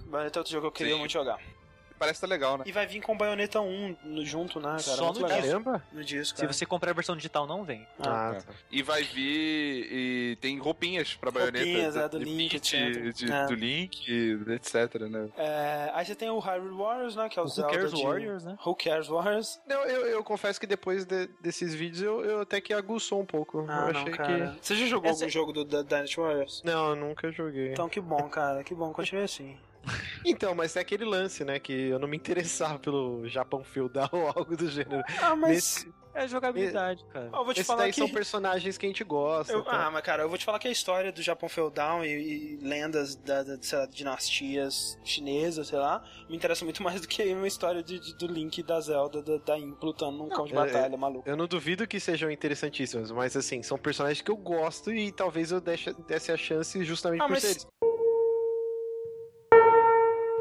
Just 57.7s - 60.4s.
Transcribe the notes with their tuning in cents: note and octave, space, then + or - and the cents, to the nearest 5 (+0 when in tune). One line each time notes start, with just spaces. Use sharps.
A#4 -35
A#4 -40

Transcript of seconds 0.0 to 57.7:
Bayonetta é outro jogo que eu queria Sim. muito jogar. Parece que tá legal, né? E vai vir com Bayonetta 1 no- junto, né, cara? Só no legal. Caramba! No disco, Se cara. você comprar a versão digital, não vem. Ah, Ah, tá. E vai vir. E tem roupinhas pra baioneta. Roupinhas, é, do de Link, Peach, etc. de- É. Do Link, etc, né? É, aí você tem o Hyrule Warriors, né? Que é o, O Who Zelda Cares de... Warriors, né? Who Cares Warriors? Não, eu, eu confesso que depois de- desses vídeos eu, eu até que aguçou um pouco. Ah, eu não, achei cara. Você já jogou Essa- algum jogo do da Dynasty Warriors? que. Não, eu nunca joguei. Então que bom, cara. Que bom. Continue assim. Então, mas é aquele lance, né? Que eu não me interessava pelo Japão feudal ou algo do gênero. Ah, mas... Nesse, É jogabilidade, cara. Eu vou te esse falar daí que... são personagens que a gente gosta. Eu- então. ah, mas cara, eu vou te falar que a história do Japão feudal e, e lendas da, da sei lá, dinastias chinesas, sei lá, me interessa muito mais do que uma história de, de- do Link e da Zelda, da, da Imp lutando num campo de é- batalha, maluco. Eu não duvido que sejam interessantíssimos, mas assim, são personagens que eu gosto e talvez eu deixe, desse a chance justamente Ah, por mas, eles.